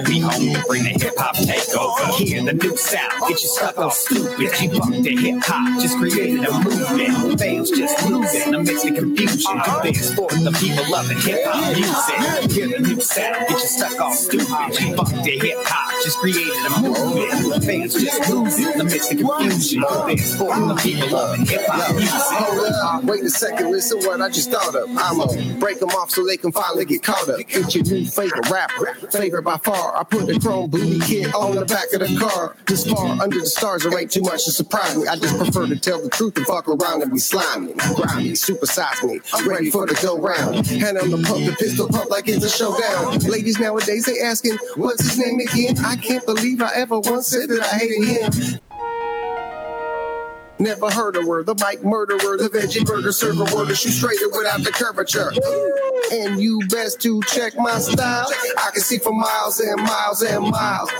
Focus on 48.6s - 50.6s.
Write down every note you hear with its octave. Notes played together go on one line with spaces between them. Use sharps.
G#5
A#4 A#5
G#5
F#5
F5
D#5
A#4 F5
D#5
C#5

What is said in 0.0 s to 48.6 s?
We home to bring the hip hop takeover. Hear the new sound, get you stuck on stupid. G-Funk the hip hop just created a movement. Fans just losing amidst the confusion. This for the people loving hip hop music. Hear the new sound, get you stuck on stupid. G-Funk the hip hop just created a movement. Fans just losing amidst the confusion. This for the people loving hip hop music. Hold up, wait a second, listen what I just thought of. I'ma break them off so they can finally get caught up. It's your new favorite rapper, favorite by far. I put the chrome booty kid on the back of the car. This far under the stars, there ain't too much to surprise me. I just prefer to tell the truth and fuck around and be slimy, grimy, supersize me. I'm ready for the go round. Hand on the pump, the pistol pump like it's a showdown. Ladies nowadays they asking, what's his name again? I can't believe I ever once said that I hated him.